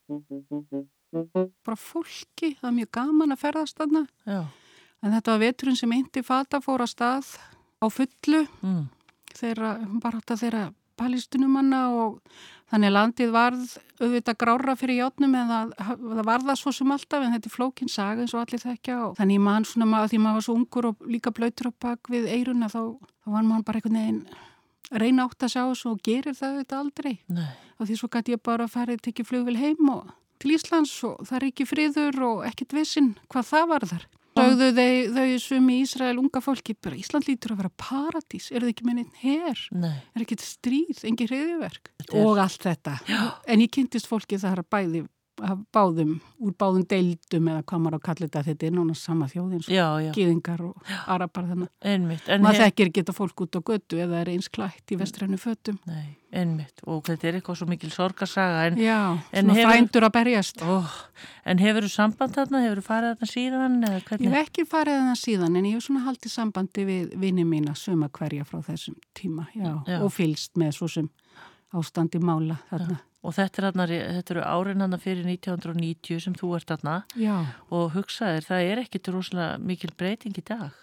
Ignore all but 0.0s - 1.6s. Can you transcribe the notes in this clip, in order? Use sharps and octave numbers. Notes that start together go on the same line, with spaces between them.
D3
C#3
D3
C#3
E3
F#3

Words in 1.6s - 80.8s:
bara fólki, það er mjög gaman að ferðast þarna. Já. En þetta var veturinn sem einti fata fór að stað á fullu, mm. þeirra, bara þetta þeirra palestinumanna og þannig að landið varð auðvitað grára fyrir játnum en það, það var það svo sem alltaf en þetta er flókin saga eins og allir þekkja og þannig að mann svona maður því maður var svo ungur og líka blöytur á bak við eiruna þá, þá var mann bara einhvern veginn reyna átt að sjá og gerir það auðvitað aldrei Nei. og því svo gæti ég bara að fara tekið flugvel heim og til Íslands og það er ekki friður og ekkit vissin hvað það var þar Sögðu þau, þau sem í Ísrael unga fólki, bara Ísland lítur að vera paradís, er það ekki með hér? Nei. Er ekki stríð, engi hriðiverk? Og allt þetta. Já. En ég kynntist fólki þar bæði af báðum, úr báðum deildum eða hvað maður á að kalla þetta, þetta er núna sama þjóðin, já, já, gýðingar og arabar þannig. En Maður þekkir geta fólk út á götu eða er eins klætt í vestrænu fötum. Nei, einmitt. Og þetta er eitthvað svo mikil sorgarsaga. En, Já, En svona hefur- frændur að berjast. ó, en hefur þú samband þarna? Hefur þú farið þarna síðan? Eða Ég hef ekki farið þannig síðan en ég hef svona haldið sambandi við vinni mína suma hverja frá þessum tíma Já. og fylst með svo sem ástandi mála þarna. Og þetta, er þetta eru árin hann fyrir 1990 sem þú ert Já, og hugsaðir, það er ekkit rosalega mikil breyting í dag.